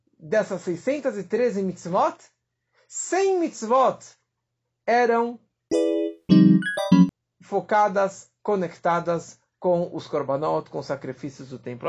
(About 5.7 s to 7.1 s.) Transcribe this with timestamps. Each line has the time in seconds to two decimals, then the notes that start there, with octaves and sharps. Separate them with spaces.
5.71 E4 G#4 B4 D5
6.29 D3 F3 G3 C4 D#4
6.62 F#6 G#6
6.77 D5 D#5 G5 B5
6.92 F3 F#3 A#3 C#4 B5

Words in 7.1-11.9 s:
focadas, conectadas com os korbanot, com os sacrifícios do templo.